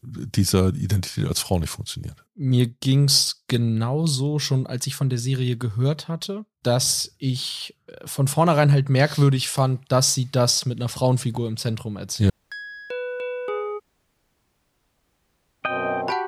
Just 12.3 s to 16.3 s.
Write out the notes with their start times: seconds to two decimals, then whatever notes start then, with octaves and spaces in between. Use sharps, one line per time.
12.52 G#6
12.90 B4
13.20 B4
13.48 G#4
15.65 F#2 B2 C4 D#5 G5
16.08 F#4 G4 F#5 A5 B5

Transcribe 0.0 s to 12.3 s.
dieser Identität als Frau nicht funktioniert. Mir ging's genauso schon, als ich von der Serie gehört hatte dass ich äh, von vornherein halt merkwürdig fand, dass sie das mit einer Frauenfigur im Zentrum erzählen.